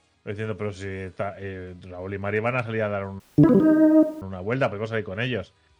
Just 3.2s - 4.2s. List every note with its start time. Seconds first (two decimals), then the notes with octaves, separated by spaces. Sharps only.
3.38 D3
3.43 E4
3.49 B3
3.54 G3
3.60 D#4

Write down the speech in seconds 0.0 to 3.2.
Estoy diciendo, pero si está, eh, Raúl y Mari van a salir a dar un-